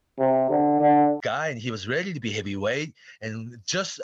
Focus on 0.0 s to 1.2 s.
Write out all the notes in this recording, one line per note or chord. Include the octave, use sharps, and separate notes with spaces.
C3
D3
D3